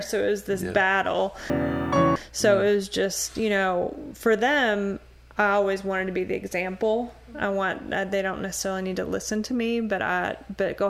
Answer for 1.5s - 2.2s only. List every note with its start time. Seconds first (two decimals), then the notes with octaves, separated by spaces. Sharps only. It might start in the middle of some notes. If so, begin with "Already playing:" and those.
Already playing: E1 E2 C#3 E3 D5
1.92 C#3 E3 C#5 C#6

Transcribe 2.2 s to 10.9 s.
So it was just, you know, for them, I always wanted to be the example. I want uh, they don't necessarily need to listen to me, but I but go